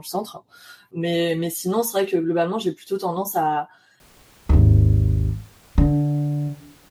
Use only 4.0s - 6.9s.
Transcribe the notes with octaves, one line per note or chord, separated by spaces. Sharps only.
G#1 D#2
D3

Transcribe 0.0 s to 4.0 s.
le centre. Mais mais sinon, c'est vrai que globalement, j'ai plutôt tendance à